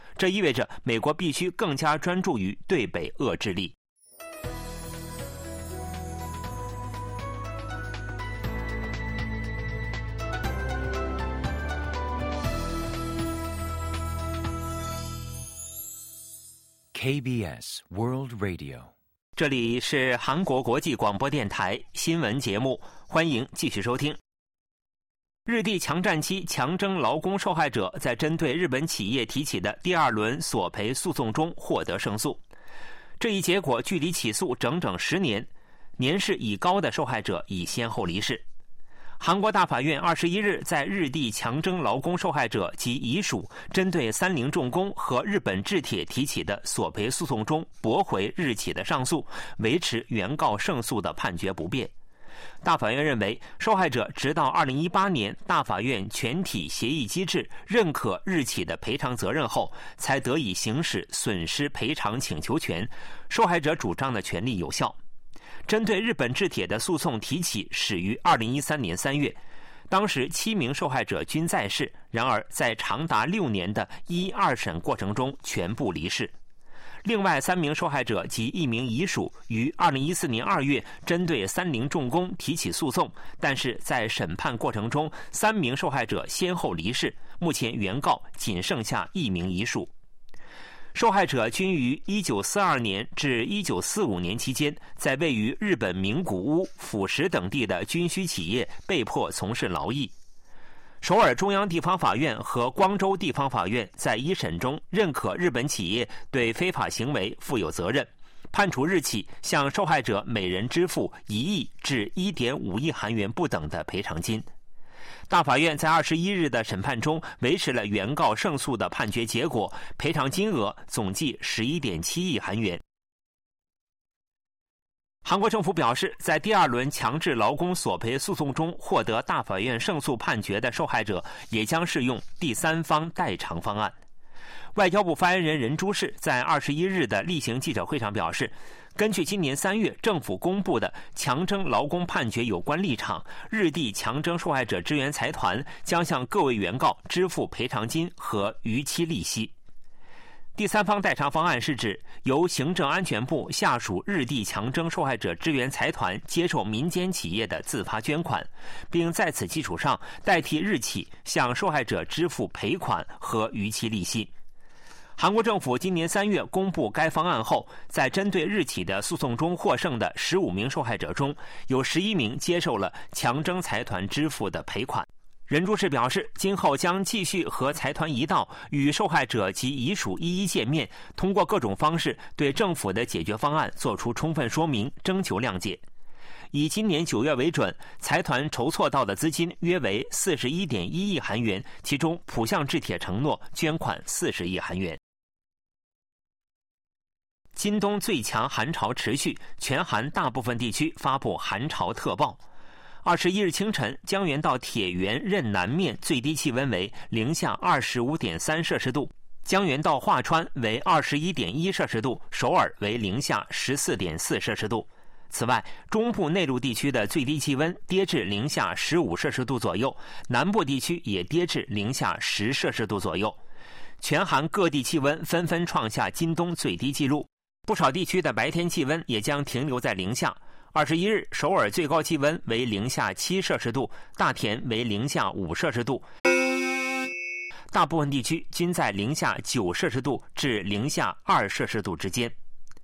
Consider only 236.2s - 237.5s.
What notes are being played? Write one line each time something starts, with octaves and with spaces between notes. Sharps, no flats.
C4 F4 C5 C#7 D#7 E7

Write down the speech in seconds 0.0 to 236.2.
这意味着美国必须更加专注于对北遏制力。KBS World Radio。这里是韩国国际广播电台新闻节目，欢迎继续收听。日帝强占期强征劳工受害者在针对日本企业提起的第二轮索赔诉讼中获得胜诉，这一结果距离起诉整整十年，年事已高的受害者已先后离世。韩国大法院二十一日在日帝强征劳工受害者及遗属针对三菱重工和日本制铁提起的索赔诉讼中驳回日企的上诉，维持原告胜诉的判决不变。大法院认为，受害者直到二零一八年大法院全体协议机制认可日企的赔偿责任后，才得以行使损失赔偿请求权，受害者主张的权利有效。针对日本制铁的诉讼提起始于二零一三年三月，当时七名受害者均在世，然而在长达六年的一二审过程中全部离世。另外三名受害者及一名遗属于二零一四年二月针对三菱重工提起诉讼，但是在审判过程中三名受害者先后离世，目前原告仅剩下一名遗属。受害者均于1942年至1945年期间，在位于日本名古屋、釜石等地的军需企业被迫从事劳役。首尔中央地方法院和光州地方法院在一审中认可日本企业对非法行为负有责任，判处日企向受害者每人支付一亿至一点五亿韩元不等的赔偿金。大法院在二十一日的审判中维持了原告胜诉的判决结果，赔偿金额总计十一点七亿韩元。韩国政府表示，在第二轮强制劳工索赔诉讼中获得大法院胜诉判决的受害者，也将适用第三方代偿方案。外交部发言人任珠世在二十一日的例行记者会上表示，根据今年三月政府公布的强征劳工判决有关立场，日帝强征受害者支援财团将向各位原告支付赔偿金和逾期利息。第三方代偿方案是指由行政安全部下属日地强征受害者支援财团接受民间企业的自发捐款，并在此基础上代替日企向受害者支付赔款和逾期利息。韩国政府今年三月公布该方案后，在针对日企的诉讼中获胜的十五名受害者中，有十一名接受了强征财团支付的赔款。任珠世表示，今后将继续和财团一道，与受害者及遗属一一见面，通过各种方式对政府的解决方案作出充分说明，征求谅解。以今年九月为准，财团筹措到的资金约为四十一点一亿韩元，其中浦项制铁承诺捐款四十亿韩元。今冬最强寒潮持续，全韩大部分地区发布寒潮特报。二十一日清晨，江原道铁原任南面最低气温为零下二十五点三摄氏度，江原道桦川为二十一点一摄氏度，首尔为零下十四点四摄氏度。此外，中部内陆地区的最低气温跌至零下十五摄氏度左右，南部地区也跌至零下十摄氏度左右。全韩各地气温纷纷创下今冬最低纪录。不少地区的白天气温也将停留在零下，二十一日，首尔最高气温为零下七摄氏度，大田为零下五摄氏度，